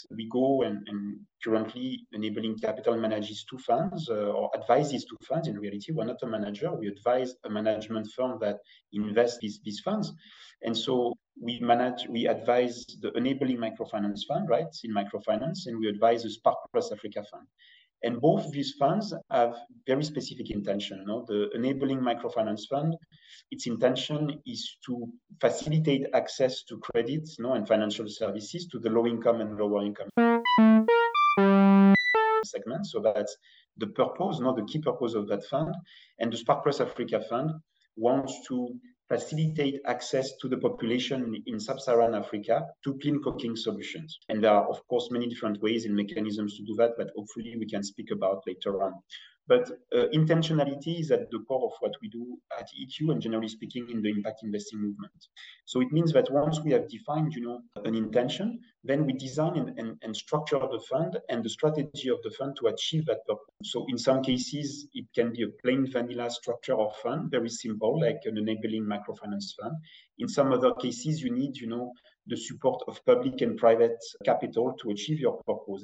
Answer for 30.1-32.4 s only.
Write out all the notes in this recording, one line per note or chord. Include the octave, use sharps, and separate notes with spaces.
A#3
B5
A3
A#4
D6
G3
B6
A4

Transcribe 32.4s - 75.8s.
segments. So that's the purpose, not the key purpose of that fund. And the Spark Plus Africa Fund wants to facilitate access to the population in sub-Saharan Africa to clean cooking solutions. And there are, of course, many different ways and mechanisms to do that, but hopefully we can speak about later on. But uh, intentionality is at the core of what we do at EQ and generally speaking in the impact investing movement. So it means that once we have defined, you know, an intention, then we design and, and, and structure the fund and the strategy of the fund to achieve that purpose. So in some cases, it can be a plain vanilla structure of fund, very simple, like an enabling microfinance fund. In some other cases, you need, you know, the support of public and private capital to achieve your purpose.